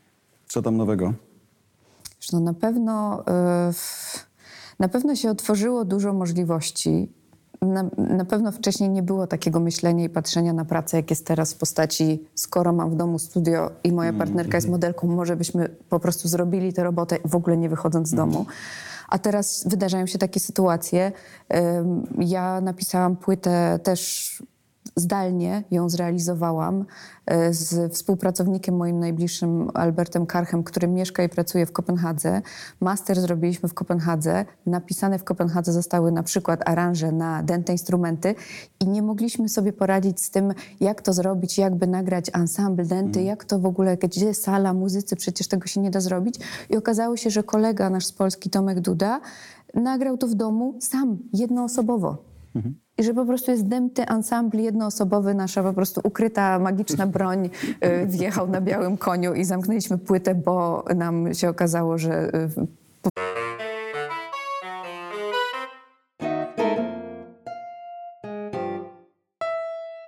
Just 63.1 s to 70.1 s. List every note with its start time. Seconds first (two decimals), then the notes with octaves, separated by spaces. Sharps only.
63.16 F#2
63.34 A#2
63.58 A3
63.92 D3
64.09 E4
64.32 C#5
64.61 F#3
64.83 F3
65.11 G#3
65.32 B4
65.52 C4
66.20 D#2 D#3 D#4 F#4 E5
66.57 G#3 A3 D#4 E4 A4 A#4
66.76 F2 A#3
67.46 F5
68.24 G#3
68.53 G2 F3 G4
69.41 E5